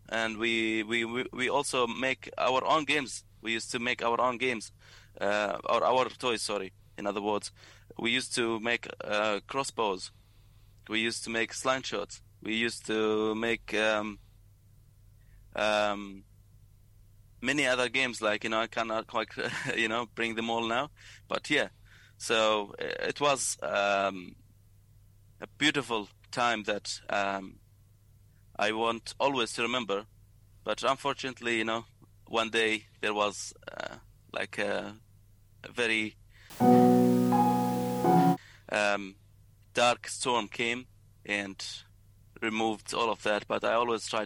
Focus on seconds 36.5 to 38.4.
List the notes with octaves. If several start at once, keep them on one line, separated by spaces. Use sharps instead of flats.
B2 F#3 F#5
G#5
C#3 F3 F#5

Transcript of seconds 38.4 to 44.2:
um, dark storm came and removed all of that but I always try